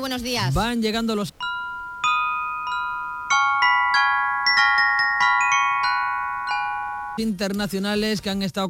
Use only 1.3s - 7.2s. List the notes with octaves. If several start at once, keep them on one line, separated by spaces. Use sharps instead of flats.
B5 F6
B5 D#6 F6 D#7
B5 F6
G#5 C#6 F6 C#7
B5 B6
G#5 C#6 F6 G#6
B6
G#5 C#6 F6 A#6
A#6
A#6
G#5 B5 C#6 F6 B6
D#7
C#6 C#7
G#5 B5 F#6
G#5 B5 F#6